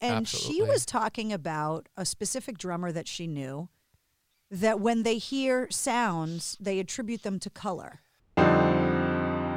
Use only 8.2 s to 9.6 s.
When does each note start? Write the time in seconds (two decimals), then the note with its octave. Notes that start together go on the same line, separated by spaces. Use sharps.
8.37 F2 D3 G3 C4 D#4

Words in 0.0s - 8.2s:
And she was talking about a specific drummer that she knew that when they hear sounds, they attribute them to color,